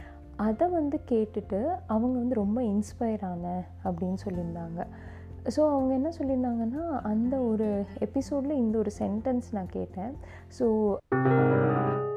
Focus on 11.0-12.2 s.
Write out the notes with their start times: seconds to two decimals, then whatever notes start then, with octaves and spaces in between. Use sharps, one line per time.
11.12 C3 C4
11.25 C3
11.31 A#4
11.37 G#2
11.51 G2 C#5
11.63 G#2
11.70 G#4
11.75 G#2
11.87 G#4